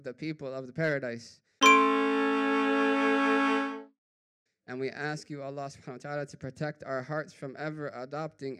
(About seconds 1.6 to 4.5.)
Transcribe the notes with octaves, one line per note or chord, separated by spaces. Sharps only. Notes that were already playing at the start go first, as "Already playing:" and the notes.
A3 C#4 C6 D7